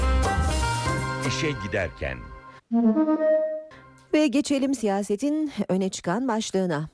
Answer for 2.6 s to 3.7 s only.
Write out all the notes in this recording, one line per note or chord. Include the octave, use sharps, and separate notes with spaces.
A#3
A3
D#4
D#4
D#5